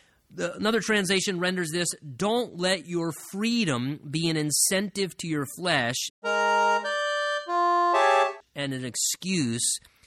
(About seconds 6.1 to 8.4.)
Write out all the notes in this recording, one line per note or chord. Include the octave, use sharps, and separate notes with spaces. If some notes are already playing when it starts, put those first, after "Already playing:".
G#3 A#4 A#5
D5 G6
F4
G4 G#4 C#5 E5 A5